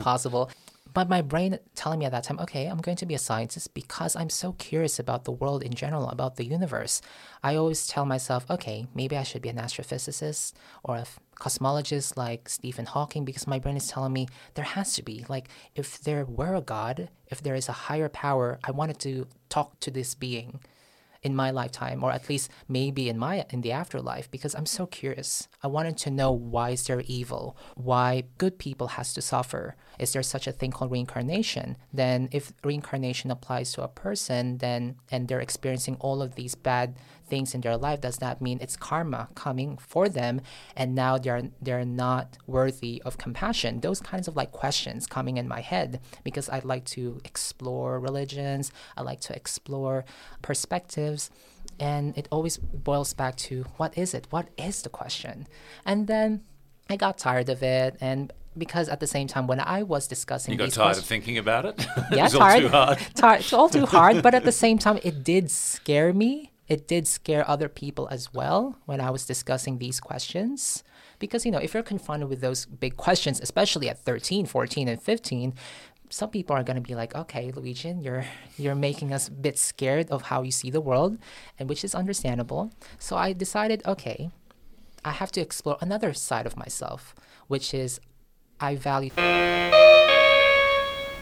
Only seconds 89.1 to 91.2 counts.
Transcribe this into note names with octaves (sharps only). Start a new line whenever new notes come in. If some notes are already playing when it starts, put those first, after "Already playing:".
F3
D#5
C#5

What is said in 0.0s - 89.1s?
possible? But my brain telling me at that time, okay, I'm going to be a scientist because I'm so curious about the world in general, about the universe. I always tell myself, okay, maybe I should be an astrophysicist or a cosmologist like Stephen Hawking because my brain is telling me there has to be. Like, if there were a God, if there is a higher power, I wanted to talk to this being in my lifetime or at least maybe in my in the afterlife because I'm so curious. I wanted to know why is there evil? Why good people has to suffer? Is there such a thing called reincarnation? Then if reincarnation applies to a person then and they're experiencing all of these bad things in their life, does that mean it's karma coming for them and now they're they're not worthy of compassion? Those kinds of like questions coming in my head because I'd like to explore religions, I like to explore perspectives and it always boils back to what is it? What is the question? And then I got tired of it and because at the same time when I was discussing you got tired of thinking about it. Yeah, it tired, all too hard. Tired, it's all too hard. But at the same time, it did scare me it did scare other people as well when I was discussing these questions. Because, you know, if you're confronted with those big questions, especially at 13, 14, and 15, some people are going to be like, okay, Luigi, you're, you're making us a bit scared of how you see the world, and which is understandable. So I decided, okay, I have to explore another side of myself, which is I value